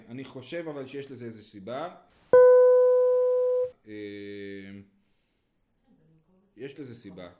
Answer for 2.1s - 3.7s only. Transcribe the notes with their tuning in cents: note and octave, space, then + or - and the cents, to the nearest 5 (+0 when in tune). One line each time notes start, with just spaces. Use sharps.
B4 +25